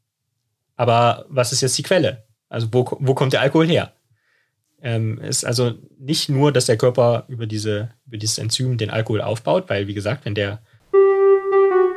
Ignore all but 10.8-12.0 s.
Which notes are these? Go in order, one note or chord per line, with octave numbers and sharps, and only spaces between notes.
G4
G4
F#4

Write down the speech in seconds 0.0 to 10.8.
Aber was ist jetzt die Quelle? Also wo, wo kommt der Alkohol her? Ähm, ist also nicht nur, dass der Körper über, diese, über dieses Enzym den Alkohol aufbaut, weil, wie gesagt, wenn, der,